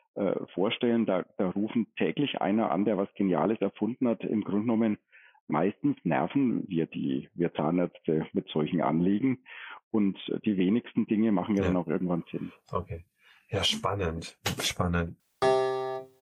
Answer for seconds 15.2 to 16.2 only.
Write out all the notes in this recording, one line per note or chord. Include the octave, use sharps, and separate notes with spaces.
C3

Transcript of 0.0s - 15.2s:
äh, vorstellen. Da, da rufen täglich einer an, der was Geniales erfunden hat. Im Grunde genommen meistens nerven wir die, wir Zahnärzte mit solchen Anliegen. Und die wenigsten Dinge machen ja, ja. dann auch irgendwann Sinn. Okay. Ja, spannend, spannend.